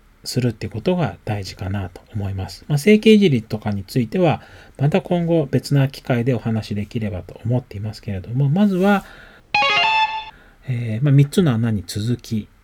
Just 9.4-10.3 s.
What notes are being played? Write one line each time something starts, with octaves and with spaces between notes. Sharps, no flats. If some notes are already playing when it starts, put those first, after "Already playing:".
G#5
C#5
G#4
F5
A5